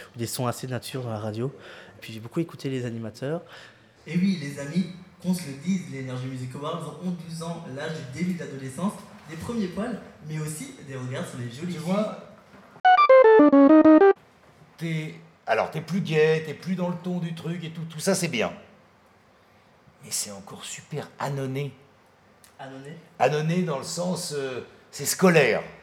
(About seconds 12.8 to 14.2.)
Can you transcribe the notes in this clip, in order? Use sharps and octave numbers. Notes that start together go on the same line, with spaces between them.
F#5
D6
C5
A4
D4
C#4
D#4
D#4
G4